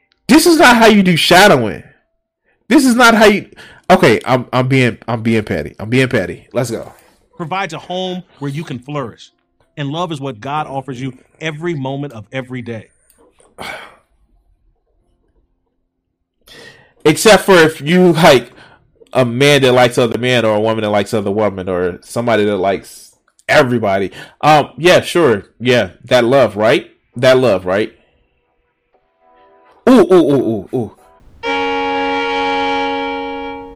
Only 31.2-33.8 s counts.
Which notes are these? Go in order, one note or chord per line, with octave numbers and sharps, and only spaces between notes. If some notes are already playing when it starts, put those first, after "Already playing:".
C#4 A#4